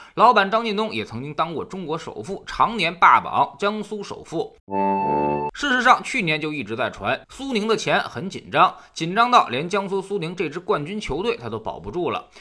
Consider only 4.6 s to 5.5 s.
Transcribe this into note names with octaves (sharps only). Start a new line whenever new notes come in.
G2 A5
D2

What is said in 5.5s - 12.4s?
事实上，去年就一直在传苏宁的钱很紧张，紧张到连江苏苏宁这支冠军球队他都保不住了，